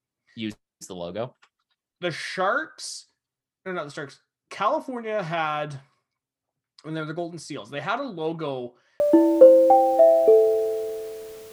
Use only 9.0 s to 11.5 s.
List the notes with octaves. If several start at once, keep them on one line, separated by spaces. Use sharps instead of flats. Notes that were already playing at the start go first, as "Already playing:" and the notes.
Already playing: D5
E4
C5
G5
E5
A4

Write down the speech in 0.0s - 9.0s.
Use the logo. The Sharks, or not the Sharks. California had when they're the Golden Seals. They had a logo.